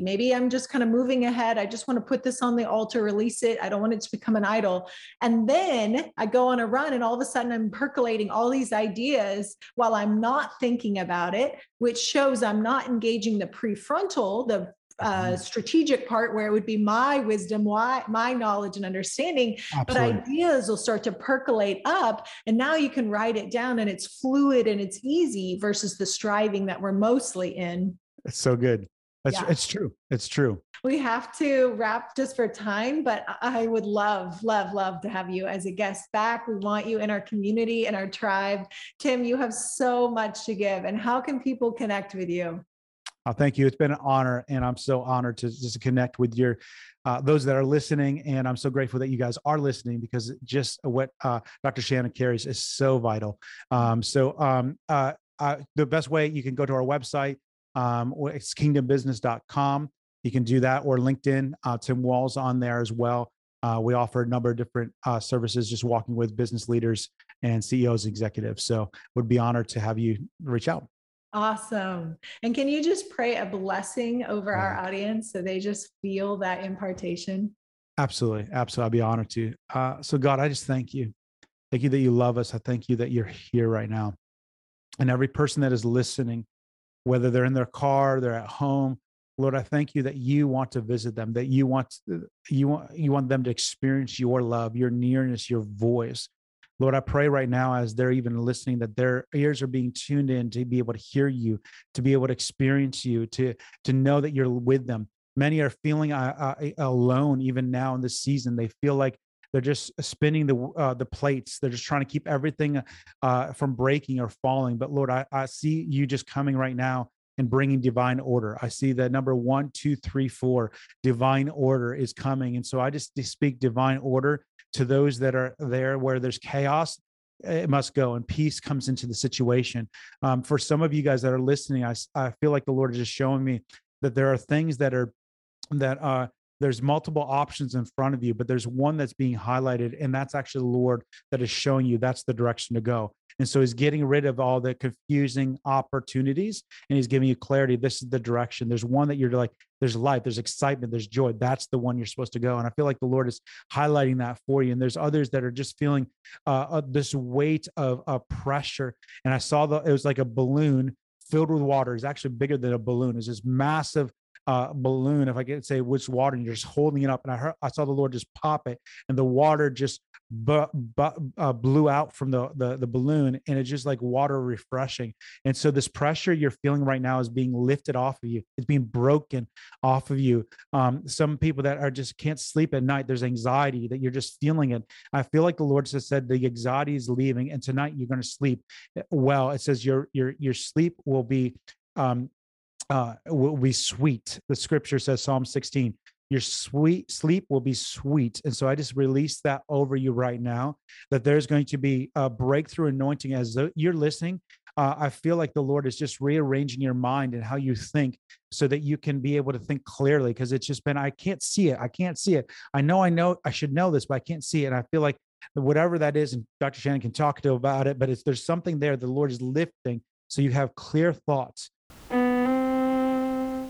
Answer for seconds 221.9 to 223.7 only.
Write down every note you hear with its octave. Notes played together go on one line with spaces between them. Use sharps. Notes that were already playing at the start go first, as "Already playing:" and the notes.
B3
C4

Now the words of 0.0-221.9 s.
Maybe I'm just kind of moving ahead. I just want to put this on the altar, release it. I don't want it to become an idol. And then I go on a run, and all of a sudden I'm percolating all these ideas while I'm not thinking about it, which shows I'm not engaging the prefrontal, the uh, strategic part where it would be my wisdom, why, my knowledge and understanding, Absolutely. but ideas will start to percolate up. And now you can write it down and it's fluid and it's easy versus the striving that we're mostly in. It's so good. That's yeah. it's true. It's true. We have to wrap just for time, but I would love, love, love to have you as a guest back. We want you in our community and our tribe. Tim, you have so much to give. And how can people connect with you? Oh, thank you. It's been an honor, and I'm so honored to just connect with your uh, those that are listening. And I'm so grateful that you guys are listening because just what uh, Dr. Shannon carries is so vital. Um, so um, uh, uh, the best way you can go to our website. Um, it's kingdombusiness.com. You can do that or LinkedIn. Uh, Tim Walls on there as well. Uh, we offer a number of different uh, services, just walking with business leaders and CEOs, executives. So, would be honored to have you reach out. Awesome. And can you just pray a blessing over our audience so they just feel that impartation? Absolutely. Absolutely. I'd be honored to. Uh, so, God, I just thank you. Thank you that you love us. I thank you that you're here right now. And every person that is listening, whether they're in their car, they're at home, Lord, I thank you that you want to visit them, that you want you want you want them to experience your love, your nearness, your voice. Lord, I pray right now as they're even listening that their ears are being tuned in to be able to hear you, to be able to experience you, to, to know that you're with them. Many are feeling uh, uh, alone even now in this season. They feel like they're just spinning the uh, the plates. They're just trying to keep everything uh, from breaking or falling. But Lord, I, I see you just coming right now and bringing divine order. I see that number one, two, three, four, divine order is coming. And so I just speak divine order to those that are there where there's chaos it must go and peace comes into the situation. Um, for some of you guys that are listening I, I feel like the lord is just showing me that there are things that are that uh there's multiple options in front of you but there's one that's being highlighted and that's actually the lord that is showing you that's the direction to go and so he's getting rid of all the confusing opportunities and he's giving you clarity. This is the direction. There's one that you're like, there's life, there's excitement, there's joy. That's the one you're supposed to go. And I feel like the Lord is highlighting that for you. And there's others that are just feeling uh, uh, this weight of uh, pressure. And I saw the, it was like a balloon filled with water. It's actually bigger than a balloon. It's this massive uh, balloon, if I could say which water, and you're just holding it up. And I heard, I saw the Lord just pop it, and the water just bu- bu- uh, blew out from the, the the balloon, and it's just like water refreshing. And so this pressure you're feeling right now is being lifted off of you. It's being broken off of you. Um, some people that are just can't sleep at night. There's anxiety that you're just feeling it. I feel like the Lord has said the anxiety is leaving, and tonight you're going to sleep well. It says your your your sleep will be um, uh, will be sweet. The scripture says, Psalm 16, your sweet sleep will be sweet. And so I just release that over you right now that there's going to be a breakthrough anointing as you're listening. Uh, I feel like the Lord is just rearranging your mind and how you think so that you can be able to think clearly because it's just been, I can't see it. I can't see it. I know I know I should know this, but I can't see it. And I feel like whatever that is, and Dr. Shannon can talk to about it, but it's there's something there the Lord is lifting so you have clear thoughts